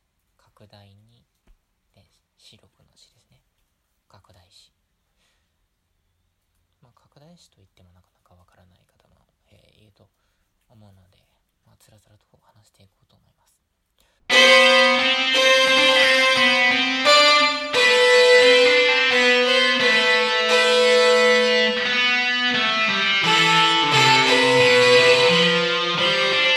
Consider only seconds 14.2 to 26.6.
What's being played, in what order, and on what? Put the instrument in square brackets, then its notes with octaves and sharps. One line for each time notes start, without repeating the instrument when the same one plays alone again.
[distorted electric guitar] B3 [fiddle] C5
[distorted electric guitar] C4
[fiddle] C5
[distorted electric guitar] C4
D4
C4
B3
C4
B3
C4
[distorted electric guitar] D4 [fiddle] D5
[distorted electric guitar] A3 [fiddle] B4
[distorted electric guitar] C4
D4
C4
[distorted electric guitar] B3 [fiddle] B4
[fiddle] C5
[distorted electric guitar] A3 [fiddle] B4
[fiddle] B4
[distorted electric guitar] B3
A3
G3
[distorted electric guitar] E3 [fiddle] A4
[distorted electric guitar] D3
[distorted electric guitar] C3 [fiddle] A4
[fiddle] B4
[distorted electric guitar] B2
C3
F3
[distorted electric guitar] G3 [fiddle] C5
[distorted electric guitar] D4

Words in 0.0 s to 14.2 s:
拡大にで視力の詞ですね。拡大詞まあ拡大詞といってもなかなかわからない方も、えー、いると思うので、まあ、つらつらと話していこうと思います。